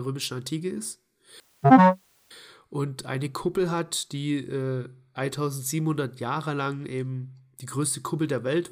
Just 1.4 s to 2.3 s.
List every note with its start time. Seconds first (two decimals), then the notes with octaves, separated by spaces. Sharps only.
1.64 C#3
1.70 C4
1.77 F#3